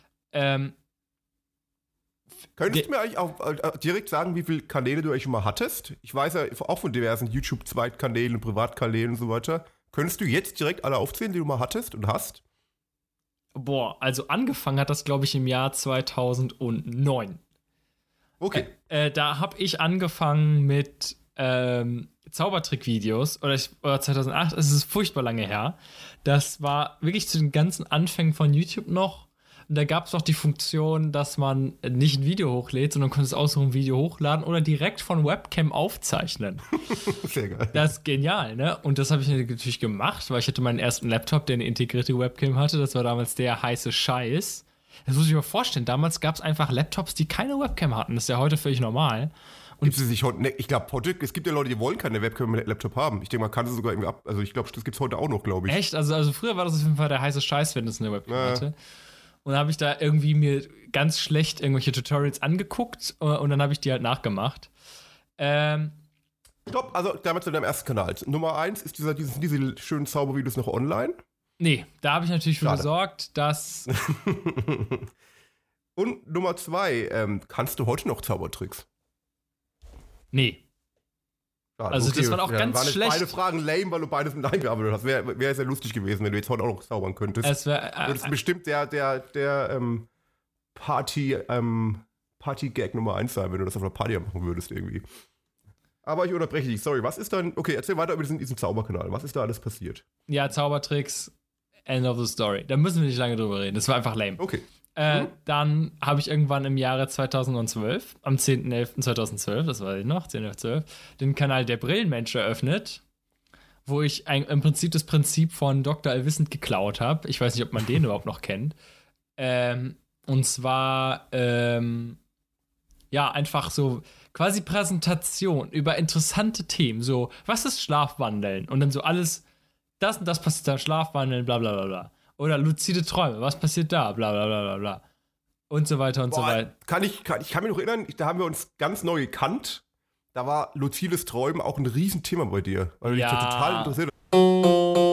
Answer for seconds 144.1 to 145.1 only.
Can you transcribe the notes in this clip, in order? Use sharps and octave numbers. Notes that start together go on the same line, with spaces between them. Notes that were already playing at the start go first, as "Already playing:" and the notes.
F#3
F3
F3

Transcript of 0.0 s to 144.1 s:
Ähm, Könntest du mir eigentlich auch äh, direkt sagen, wie viele Kanäle du eigentlich schon mal hattest? Ich weiß ja auch von diversen YouTube-Zweitkanälen, Privatkanälen und so weiter. Könntest du jetzt direkt alle aufzählen, die du mal hattest und hast? Boah, also angefangen hat das, glaube ich, im Jahr 2009. Okay. Äh, äh, da habe ich angefangen mit ähm, Zaubertrick-Videos oder, oder 2008, es ist furchtbar lange her. Das war wirklich zu den ganzen Anfängen von YouTube noch da gab es noch die Funktion, dass man nicht ein Video hochlädt, sondern konntest aussuchen, ein Video hochladen oder direkt von Webcam aufzeichnen. Sehr geil. Das ist genial, ne? Und das habe ich natürlich gemacht, weil ich hatte meinen ersten Laptop, der eine integrierte Webcam hatte. Das war damals der heiße Scheiß. Das muss ich mir vorstellen. Damals gab es einfach Laptops, die keine Webcam hatten. Das ist ja heute völlig normal. Und gibt es sich heute, ne, ich glaube, es gibt ja Leute, die wollen keine Webcam mit Laptop haben. Ich denke, man kann sie sogar irgendwie ab, also ich glaube, das gibt es heute auch noch, glaube ich. Echt? Also, also früher war das auf jeden Fall der heiße Scheiß, wenn es eine Webcam ja. hatte. Und dann habe ich da irgendwie mir ganz schlecht irgendwelche Tutorials angeguckt äh, und dann habe ich die halt nachgemacht. Ähm, Stopp, also damit zu deinem ersten Kanal. Nummer eins ist dieser, diese, diese schönen Zaubervideos noch online? Nee, da habe ich natürlich für gesorgt, dass. und Nummer zwei, ähm, kannst du heute noch Zaubertricks? Nee. Schade. Also okay, das waren auch ja, ganz waren schlecht. Beide Fragen lame, weil du beides mit Nein gearbeitet hast. Wäre wär sehr lustig gewesen, wenn du jetzt heute auch noch zaubern könntest. Es wäre äh, äh, bestimmt der der der ähm, Party ähm, Party Gag Nummer eins sein, wenn du das auf einer Party machen würdest irgendwie. Aber ich unterbreche dich. Sorry, was ist dann? Okay, erzähl weiter über diesen, diesen Zauberkanal. Was ist da alles passiert? Ja, Zaubertricks. End of the story. Da müssen wir nicht lange drüber reden. Das war einfach lame. Okay. Äh, mhm. Dann habe ich irgendwann im Jahre 2012, am 10.11.2012, das weiß ich noch, 10.11.12, den Kanal Der Brillenmensch eröffnet, wo ich ein, im Prinzip das Prinzip von Dr. Allwissend geklaut habe. Ich weiß nicht, ob man den überhaupt noch kennt. Ähm, und zwar, ähm, ja, einfach so quasi Präsentation über interessante Themen. So, was ist Schlafwandeln? Und dann so alles, das und das passiert dann Schlafwandeln, bla bla bla bla. Oder luzide Träume, was passiert da? Bla bla bla bla bla. Und so weiter und Boah, so weiter. Kann ich, kann, ich kann mich noch erinnern, da haben wir uns ganz neu gekannt. Da war luzides Träumen auch ein Riesenthema bei dir, weil du ja, dich total interessiert